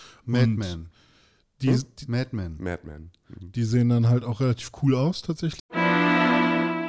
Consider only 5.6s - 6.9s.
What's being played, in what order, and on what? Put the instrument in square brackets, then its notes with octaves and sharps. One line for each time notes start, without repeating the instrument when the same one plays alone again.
[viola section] F3 B3 D4 E4